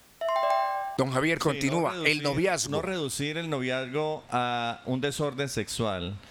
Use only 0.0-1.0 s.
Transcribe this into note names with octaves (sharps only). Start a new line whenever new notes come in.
E5
C6
G5
D5
G5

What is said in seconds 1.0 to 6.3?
Don Javier, Sí, continúa. no el noviazgo. No reducir el noviazgo a un desorden sexual,